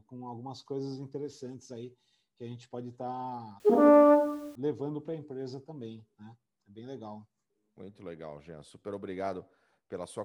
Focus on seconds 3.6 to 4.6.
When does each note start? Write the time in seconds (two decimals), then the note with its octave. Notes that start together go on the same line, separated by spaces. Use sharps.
3.65 G#4
3.71 A#3
3.76 D4